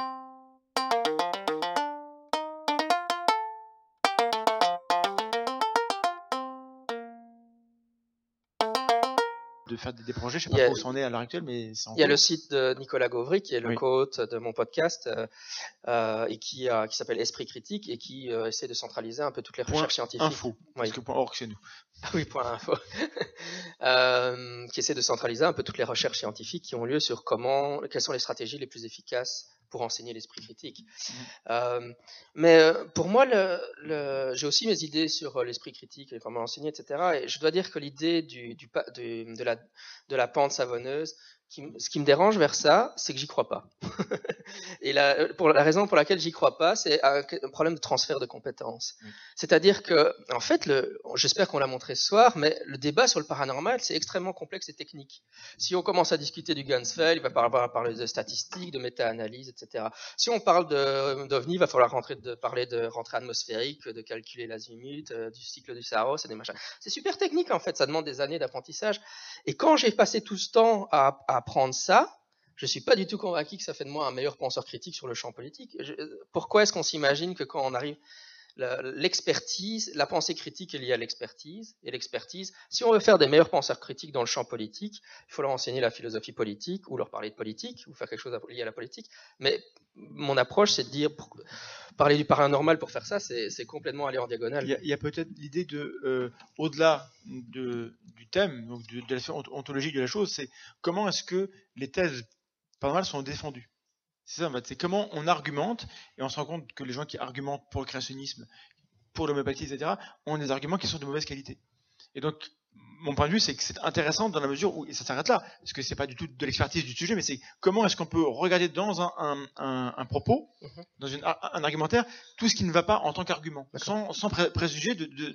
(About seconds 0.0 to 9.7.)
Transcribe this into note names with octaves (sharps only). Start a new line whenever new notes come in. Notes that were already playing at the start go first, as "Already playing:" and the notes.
Already playing: C4
C4
A#3
D#3
F3
G3
D#3
F3
D4
D#4
D4
D#4
F4
F4
A4
G4
A#3
A3
A3
F3
F3
G3
A3
A#3
C4
A4
A#4
G4
F4
C4
A#3
A3
C4
A#3
C4
A#4